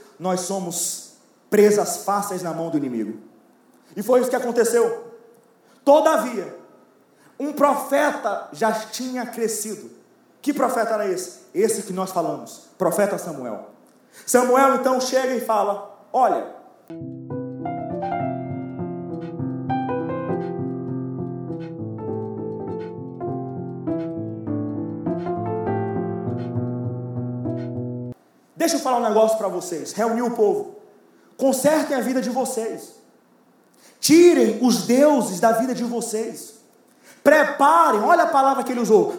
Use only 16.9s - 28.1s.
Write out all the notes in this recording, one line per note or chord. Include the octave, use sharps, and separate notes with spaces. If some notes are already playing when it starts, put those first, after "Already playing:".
Already playing: E3 E4
C3
C3 B4
E3
F5
E5
F3 D5
G5
F5
C3 E5
C3
F3
E3
C3
C3 G5
B4
E3
C5
F3 G4
C3
C3
F3
E3
A2
A4
A2 G4
E3 A4
G4
F3 A4
C3
F4
C3 G4
F3
E3 E4
A2
A2 D4
E3
F3 E4
F4
A2
A4
A2 G4
F3
B2
B2
B2
B2
B2 E4
B2